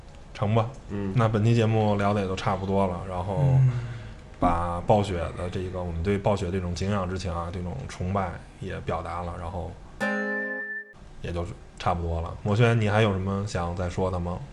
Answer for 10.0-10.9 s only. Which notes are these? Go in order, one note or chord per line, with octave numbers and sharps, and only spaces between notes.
G#3 C4 D5 A6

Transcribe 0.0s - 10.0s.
成吧。嗯，那本期节目聊的也都差不多了，然后嗯把暴雪的这个我们对暴雪这种敬仰之情啊，这种崇拜也表达了，然后